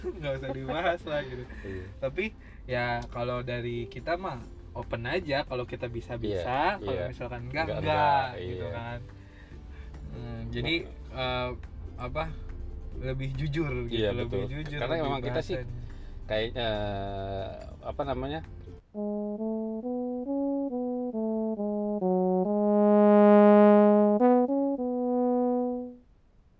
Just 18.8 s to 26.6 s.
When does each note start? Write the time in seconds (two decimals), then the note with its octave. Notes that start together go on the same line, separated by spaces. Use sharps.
18.95 G#3
19.39 A3
19.83 B3
20.26 C#4
20.71 B3
21.14 A3
21.57 G#3
22.01 F#3
22.45 G#3
24.20 B3
24.49 C#4
24.78 B3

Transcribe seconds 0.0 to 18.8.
nggak usah dibahas lah gitu tapi ya kalau dari kita mah open aja kalau kita bisa bisa Iya, kalau iya. misalkan enggak Enggak, enggak, enggak, gitu iya. kan Hmm, jadi eh, apa lebih jujur gitu Iya, lebih betul. jujur Karena lebih memang kita sih bahasan. kayaknya apa namanya